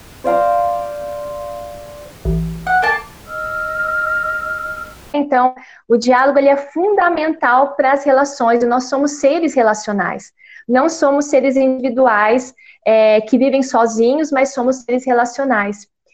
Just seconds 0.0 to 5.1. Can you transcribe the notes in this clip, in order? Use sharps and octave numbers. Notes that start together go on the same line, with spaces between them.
C5 D5 F5 A#5
A1
F#5
A#3 A5
D#5 E6 F6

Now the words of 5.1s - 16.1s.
Então, o diálogo ele é fundamental para as relações, nós somos seres relacionais. Não somos seres individuais é, que vivem sozinhos, mas somos seres relacionais.